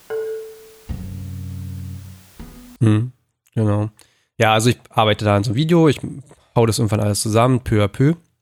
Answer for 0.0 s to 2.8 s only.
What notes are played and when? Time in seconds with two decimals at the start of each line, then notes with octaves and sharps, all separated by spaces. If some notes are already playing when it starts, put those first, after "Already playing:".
0.10 A4
0.89 F#2 C3
2.40 B3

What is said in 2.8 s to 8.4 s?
Mhm, genau. Ja, also ich arbeite da an so einem Video, ich hau das irgendwann alles zusammen, peu à peu